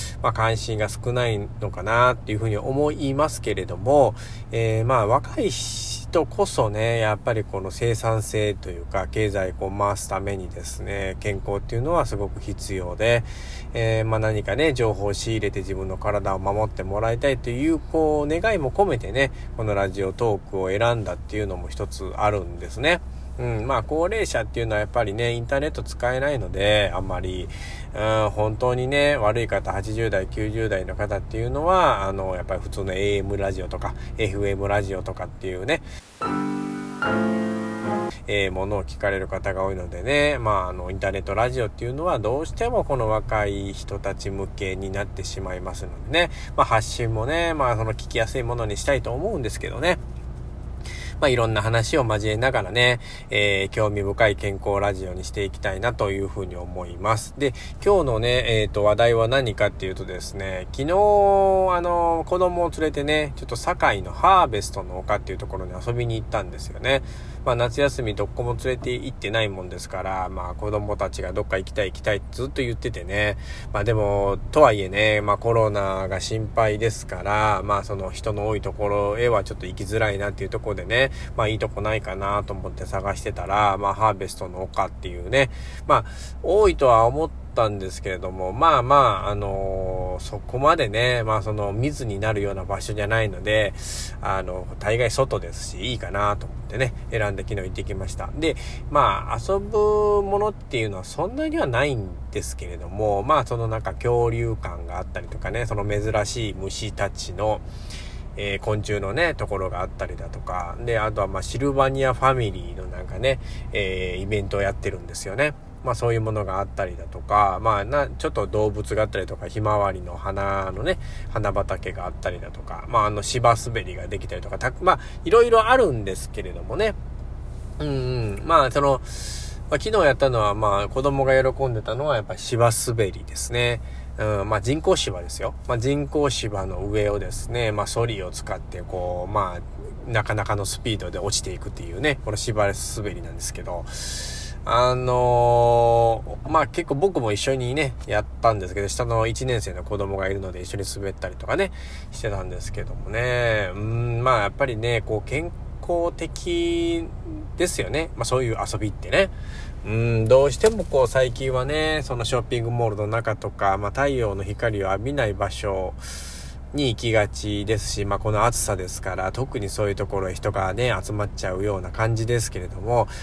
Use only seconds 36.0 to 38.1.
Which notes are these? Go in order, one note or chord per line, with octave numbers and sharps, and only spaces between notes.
D3 G3 B3 E6
A2 F3 A3 C#4 F6
A#2 F3 G#3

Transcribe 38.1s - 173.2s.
えー、ものを聞かれる方が多いのでね、まあ、あの、インターネットラジオっていうのはどうしてもこの若い人たち向けになってしまいますのでね、まあ発信もね、まあその聞きやすいものにしたいと思うんですけどね、まあ、いろんな話を交えながらね、えー、興味深い健康ラジオにしていきたいなというふうに思います。で、今日のね、えっ、ー、と、話題は何かっていうとですね、昨日、あの、子供を連れてね、ちょっと堺のハーベストの丘っていうところに遊びに行ったんですよね。まあ、夏休みどこも連れて行ってないもんですから、まあ、子供たちがどっか行きたい行きたいってずっと言っててね。まあ、でも、とはいえね、まあ、コロナが心配ですから、まあ、その人の多いところへはちょっと行きづらいなっていうところでね、まあいいとこないかなと思って探してたら、まあハーベストの丘っていうね、まあ多いとは思ったんですけれども、まあまあ、あのー、そこまでね、まあその密になるような場所じゃないので、あの、大概外ですし、いいかなと思ってね、選んで昨日行ってきました。で、まあ遊ぶものっていうのはそんなにはないんですけれども、まあそのなんか恐竜感があったりとかね、その珍しい虫たちの、えー、昆虫のね、ところがあったりだとか、で、あとはまあシルバニアファミリーのなんかね、えー、イベントをやってるんですよね。まあそういうものがあったりだとか、まあな、ちょっと動物があったりとか、ひまわりの花のね、花畑があったりだとか、まああの芝滑りができたりとか、たまあいろいろあるんですけれどもね。うん、うん、まあその、まあ、昨日やったのは、まあ子供が喜んでたのはやっぱ芝滑りですね。うん、まあ人工芝ですよ。まあ人工芝の上をですね、まあソリを使ってこう、まあなかなかのスピードで落ちていくっていうね、この芝滑りなんですけど、あのー、まあ結構僕も一緒にね、やったんですけど、下の1年生の子供がいるので一緒に滑ったりとかね、してたんですけどもね、うん、まあやっぱりね、こう健康的ですよね。まあそういう遊びってね。うん、どうしてもこう最近はね、そのショッピングモールの中とか、まあ太陽の光を浴びない場所、に行きがちですし、まあ、この暑さですから、特にそういうところへ人がね、集まっちゃうような感じですけれども、